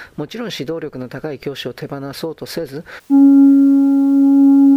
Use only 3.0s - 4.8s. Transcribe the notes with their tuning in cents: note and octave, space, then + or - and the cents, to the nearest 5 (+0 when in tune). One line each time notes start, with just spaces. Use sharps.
C#4 -5